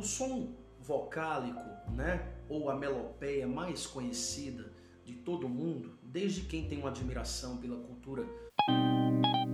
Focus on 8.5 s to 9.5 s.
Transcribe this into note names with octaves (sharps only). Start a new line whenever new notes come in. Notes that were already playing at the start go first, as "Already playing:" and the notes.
G#5
B2 G3 C4 D#4 G5
G#5
G5